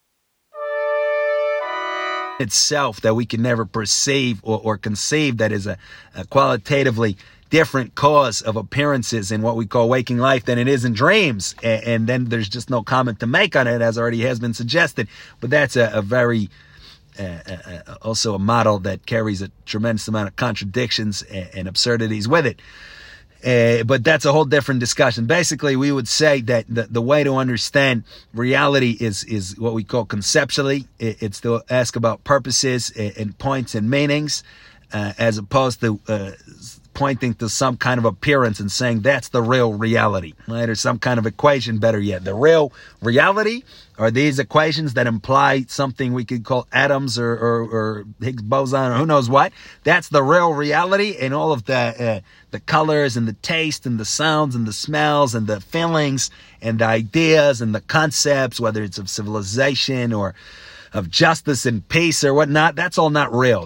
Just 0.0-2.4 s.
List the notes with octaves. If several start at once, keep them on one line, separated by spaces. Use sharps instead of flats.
A4 D5
E4 F#4 D5 D#5 F#5 B5